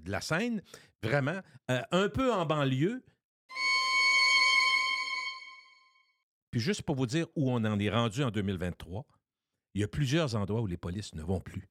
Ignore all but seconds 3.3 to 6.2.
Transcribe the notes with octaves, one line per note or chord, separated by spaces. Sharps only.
C6 C#7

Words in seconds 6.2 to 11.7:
puis juste pour vous dire où on en est rendu en 2023, il y a plusieurs endroits où les polices ne vont plus.